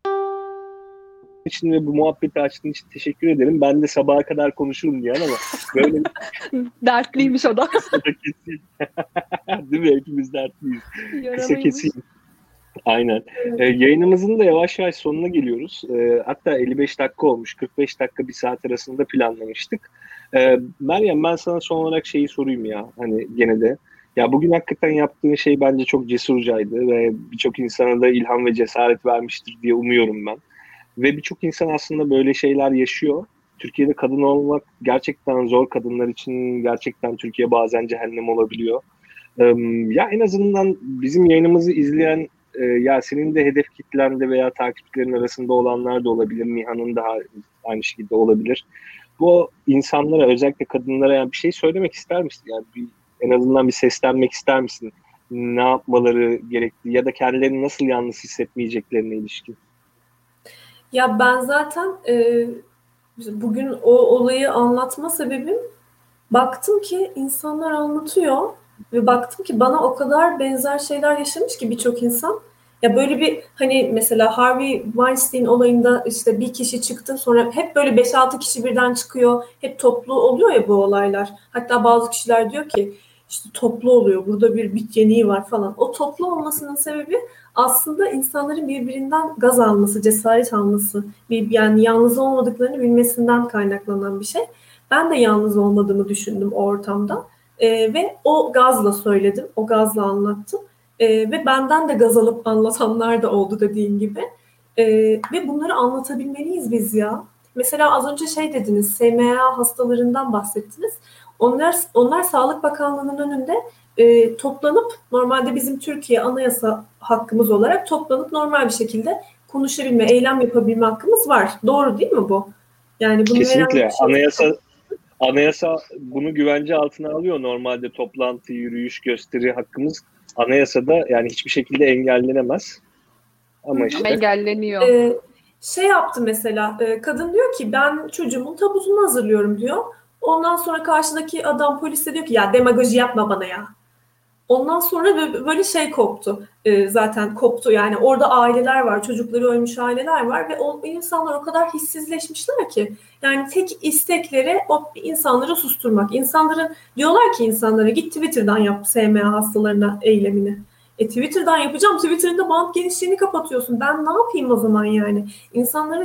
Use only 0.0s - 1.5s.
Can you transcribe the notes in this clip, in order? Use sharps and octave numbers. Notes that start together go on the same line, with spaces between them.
G4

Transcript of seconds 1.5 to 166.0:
için ve bu muhabbeti açtığın için teşekkür ederim. Ben de sabaha kadar konuşurum diyen ama böyle Dertliymiş o da. Değil mi? Hepimiz dertliyiz. Kısa keseyim. Aynen. Ee, yayınımızın da yavaş yavaş sonuna geliyoruz. Ee, hatta 55 dakika olmuş. 45 dakika bir saat arasında planlamıştık. Ee, Meryem ben sana son olarak şeyi sorayım ya. Hani gene de. Ya bugün hakikaten yaptığın şey bence çok cesurcaydı ve birçok insana da ilham ve cesaret vermiştir diye umuyorum ben. Ve birçok insan aslında böyle şeyler yaşıyor. Türkiye'de kadın olmak gerçekten zor kadınlar için gerçekten Türkiye bazen cehennem olabiliyor. Ya en azından bizim yayınımızı izleyen e, ya senin de hedef kitlende veya takipçilerin arasında olanlar da olabilir. Nihan'ın da aynı şekilde olabilir. Bu insanlara özellikle kadınlara yani bir şey söylemek ister misin? Yani bir, en azından bir seslenmek ister misin? Ne yapmaları gerektiği ya da kendilerini nasıl yalnız hissetmeyeceklerine ilişkin. Ya ben zaten e, bugün o olayı anlatma sebebim baktım ki insanlar anlatıyor ve baktım ki bana o kadar benzer şeyler yaşamış ki birçok insan. Ya böyle bir hani mesela Harvey Weinstein olayında işte bir kişi çıktı sonra hep böyle 5-6 kişi birden çıkıyor. Hep toplu oluyor ya bu olaylar. Hatta bazı kişiler diyor ki işte toplu oluyor. Burada bir bit yeniği var falan. O toplu olmasının sebebi aslında insanların birbirinden gaz alması, cesaret alması, bir, yani yalnız olmadıklarını bilmesinden kaynaklanan bir şey. Ben de yalnız olmadığımı düşündüm o ortamda. Ee, ve o gazla söyledim, o gazla anlattım. Ee, ve benden de gaz alıp anlatanlar da oldu dediğin gibi. Ee, ve bunları anlatabilmeliyiz biz ya. Mesela az önce şey dediniz, SMA hastalarından bahsettiniz. Onlar onlar Sağlık Bakanlığı'nın önünde e, toplanıp normalde bizim Türkiye anayasa hakkımız olarak toplanıp normal bir şekilde konuşabilme, eylem yapabilme hakkımız var. Doğru değil mi bu? Yani bunu Kesinlikle. Şey anayasa anayasa bunu güvence altına alıyor. Normalde toplantı, yürüyüş, gösteri hakkımız anayasada yani hiçbir şekilde engellenemez. Ama işte engelleniyor. E, şey yaptı mesela e, kadın diyor ki ben çocuğumun tabutunu hazırlıyorum diyor. Ondan sonra karşıdaki adam polis de diyor ki ya demagoji yapma bana ya. Ondan sonra böyle şey koptu. E, zaten koptu yani orada aileler var, çocukları ölmüş aileler var ve o insanlar o kadar hissizleşmişler ki yani tek istekleri o insanları susturmak. İnsanların diyorlar ki insanlara git Twitter'dan yap SMA hastalarına eylemini. E Twitter'dan yapacağım. Twitter'ın da band genişliğini kapatıyorsun. Ben ne yapayım o zaman yani? İnsanlara